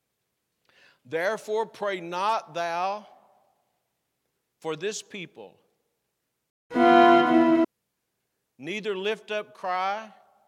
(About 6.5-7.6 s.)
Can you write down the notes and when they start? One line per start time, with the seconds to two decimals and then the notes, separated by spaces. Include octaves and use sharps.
6.74 B3 F4
7.28 E4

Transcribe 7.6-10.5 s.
neither lift up cry